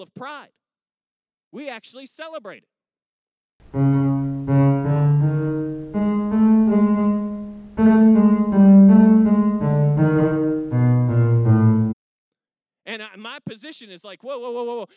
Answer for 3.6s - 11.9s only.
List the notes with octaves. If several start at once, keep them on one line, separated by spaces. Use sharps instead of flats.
C#3
C#3
D3
D#3
G#3
A3
G#3
A3
G#3
G3
A3
G#3
D3
D#3
B2
A#2
A2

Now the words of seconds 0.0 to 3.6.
of pride. We actually celebrate it.